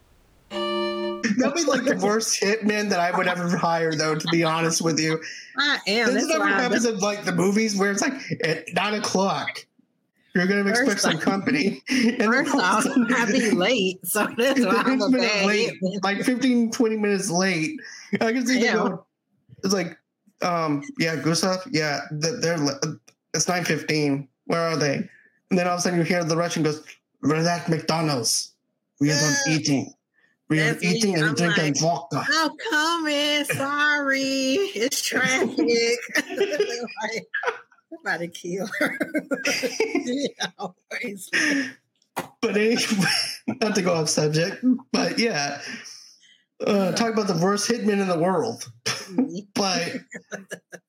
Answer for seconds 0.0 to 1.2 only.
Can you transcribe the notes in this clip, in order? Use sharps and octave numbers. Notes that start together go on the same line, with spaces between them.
G#3 F4 D5 A#5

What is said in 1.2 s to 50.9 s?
That'd be like the worst hitman that I would ever hire, though. To be honest with you, I am. this never why happens in like the movies where it's like at nine o'clock. You're gonna expect First some company. And First all of a off, sudden- I be late, so that's why I'm a bad late, like 15, 20 minutes late. I can see them going, it's like, um, yeah, Gustav, yeah, th- they're, it's 9.15. Where are they? And then all of a sudden you hear the Russian goes, we're at McDonald's. We are Yeah. eating. We are That's me. eating and I'm drinking like, vodka. I'm coming. Sorry, it's traffic. like, I'm about to kill her. yeah, always. But anyway, not to go off subject, but yeah. Uh, talk about the worst hitman in the world. But